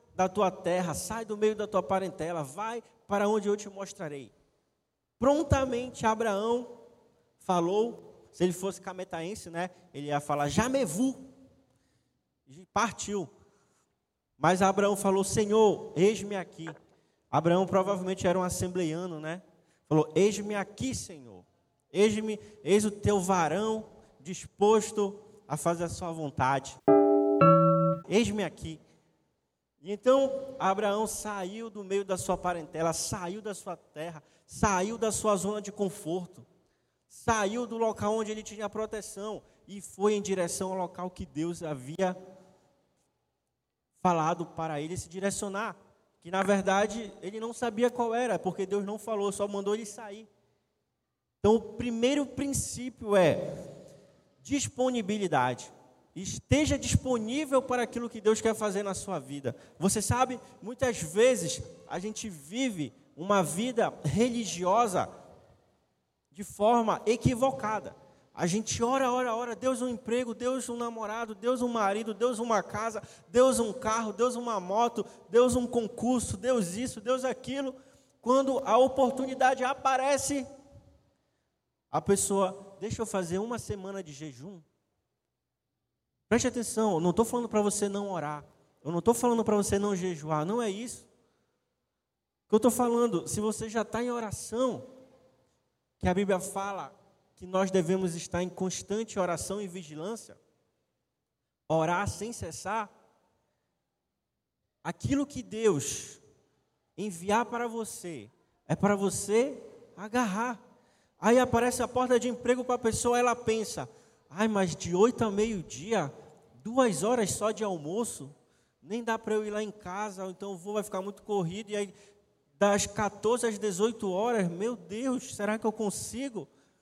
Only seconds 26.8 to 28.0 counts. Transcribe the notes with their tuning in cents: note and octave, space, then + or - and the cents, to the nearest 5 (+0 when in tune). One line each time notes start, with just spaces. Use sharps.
D4 +0 G4 +45 E5 +0
E3 +0 C#5 +20 E6 +30